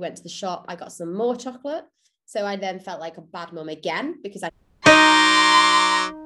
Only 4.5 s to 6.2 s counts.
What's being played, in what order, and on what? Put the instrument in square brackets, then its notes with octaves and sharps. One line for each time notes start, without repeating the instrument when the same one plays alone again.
[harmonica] F#3 A#5 D6 [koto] D#4 [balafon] D#5 [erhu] C6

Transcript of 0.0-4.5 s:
went to the shop. I got some more chocolate. So I then felt like a bad mum again because I